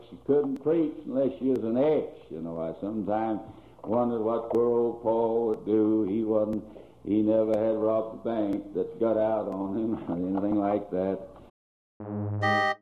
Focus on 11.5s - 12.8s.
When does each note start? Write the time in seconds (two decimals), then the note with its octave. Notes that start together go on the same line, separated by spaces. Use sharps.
12.00 G#2
12.42 G4 D#5